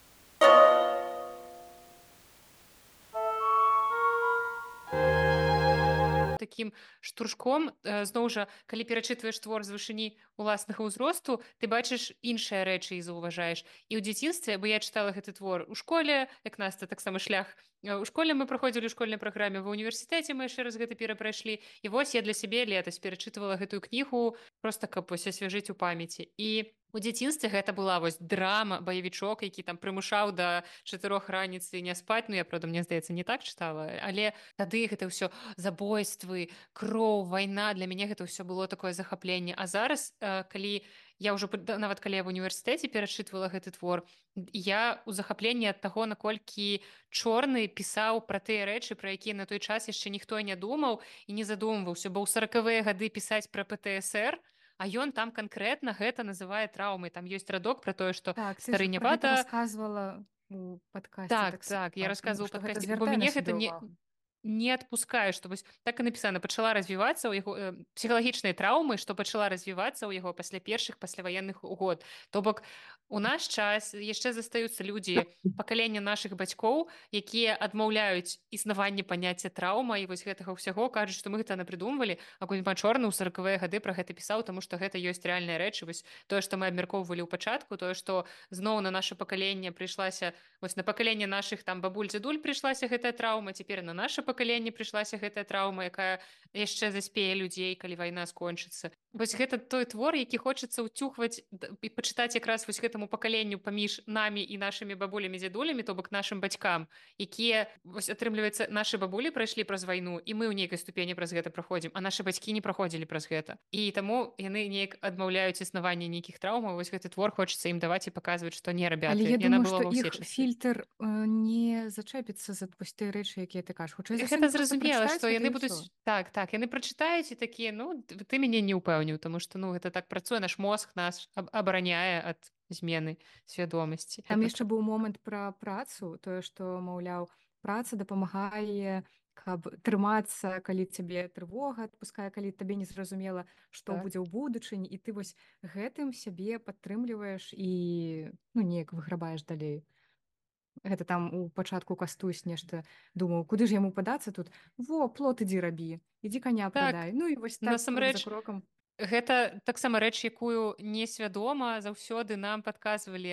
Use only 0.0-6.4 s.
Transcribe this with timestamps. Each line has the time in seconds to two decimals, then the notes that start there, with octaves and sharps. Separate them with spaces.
0.41 F3 B3 C#5 D#5
3.15 A4 E5
3.40 C#6
3.91 A#4
4.21 B5
4.93 D#2 G4 A#4 C5 G#5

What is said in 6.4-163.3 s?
такім штуршком. Э, зноў жа калі перачытваеш твор з вышыні уласнага ўзросту ты бачыш іншыя рэчы і заўважаеш. І ў дзяцінстве бо я чытала гэты твор у школе як наста таксама шлях у школе мы праходзілі школьнай праграме ва універсітэце мы яшчэ раз гэта перапрайшлі. І вось я для сябе летась перачытывала гэтую кнігу просто каб вось асвяжыць у памяці. І у дзяцінстве гэта была вось драма баевічок які там прымушаў да чатырох раніцы не спаць. Ну я правда мне здаецца не так чытала але тады гэта ўсё забойствы кроў вайна для мяне гэта ўсё было такое захапленне. А зараз э, калі я ўжо нават калі я в універсітэце перачытвала гэты твор я у захапленні ад таго наколькі чорны пісаў пра тыя рэчы пра якія на той час яшчэ ніхто не думаў і не задумваўся. Бо ў сорокавыя гады пісаць пра птср то а ён там канкрэтна гэта называе траўмай. Там ёсць радок про тое что так, старынявата рассказывала так так, так я рассказывал мяне гэта не не отпускаю что вось так і напісана пачала развівацца ў яго э, псіхалагічнай траўмы што пачала развівацца ў яго пасля першых пасляваенных год то бок у наш час яшчэ застаюцца людзі пакалення наших бацькоў якія адмаўляюць існаванне паняцця траўма і вось гэтага ўсяго кажуць што мы гэта напрыдумвалі. Агульма чорны ў сорокавыя гады про гэта пісаў тому что гэта ёсць рэальная рэчы вось тое што мы абмяркоўвалі ў пачатку тое што зноў на наше пакаленне прыйшлася вось на пакаленне наших там бабуль дзядуль прыйшлася гэтая траўма цяпер на наше пакаленне пакаленне прыйшлася гэтая траўма якая яшчэ заспее людзей калі вайна скончыцца вось гэта той твор які хочацца ўцюхваць і пачытаць якраз вось гэтаму пакаленню паміж намі і нашымі бабулямі дзядулямі то бок нашим бацькам якія вось атрымліваецца нашы бабулі прайшлі праз вайну і мы ў нейкай ступені праз гэта праходзім а нашы бацькі не праходзілі праз гэта. І таму яны неяк адмаўляюць існаванне нейкіх траўмаў вось гэты твор хочацца ім даваць і паказваць што не рабят фільтр не зачэпіцца за пусты рэчы якія ты кажаш. Хутчэй гэта зразумела што яны будуць так так яны прачытаюць і такія ну ты мяне не ўпэўніў тому что ну гэта так працуе наш мозг нас абараняе ад змены свядомасці там яшчэ быў момант пра працу тое што маўляў праца дапамагае каб трымацца калі цябе трывога адпускае калі табе не зразумела што так. будзе ў будучыні. І ты вось гэтым сябе падтрымліваеш і ну неяк выграбаеш далей. Гэта там у пачатку кастусь нешта думаў куды ж яму падацца тут? Во плот ідзі рабі ідзі каня так, прадай. Ну і вось так, насамрэч крокам Гэта таксама рэч, якую несвядома заўсёды нам падказвалі